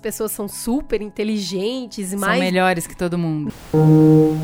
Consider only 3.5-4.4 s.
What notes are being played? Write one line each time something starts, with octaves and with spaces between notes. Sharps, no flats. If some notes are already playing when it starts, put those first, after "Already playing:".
D#3